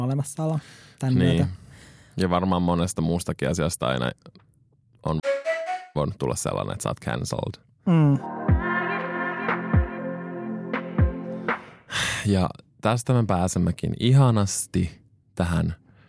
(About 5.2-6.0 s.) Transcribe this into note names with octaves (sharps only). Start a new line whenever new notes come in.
C#5
E5
F#5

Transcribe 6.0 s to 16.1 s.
voinut tulla sellainen, että sä oot cancelled. Mm. Ja tästä me pääsemmekin ihanasti tähän